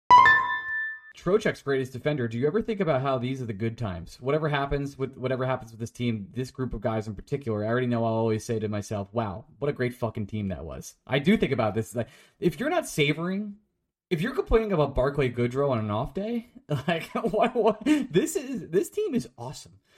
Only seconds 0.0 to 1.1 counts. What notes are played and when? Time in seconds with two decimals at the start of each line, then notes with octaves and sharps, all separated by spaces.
0.11 B5
0.18 C6
0.26 A6